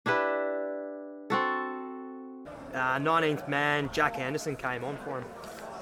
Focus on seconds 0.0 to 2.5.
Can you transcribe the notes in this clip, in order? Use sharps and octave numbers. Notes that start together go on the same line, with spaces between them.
D4 E4 G4 B4
C4 F#4 A4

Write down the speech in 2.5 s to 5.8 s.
Uh, 19th man, Jack Anderson, came on for him.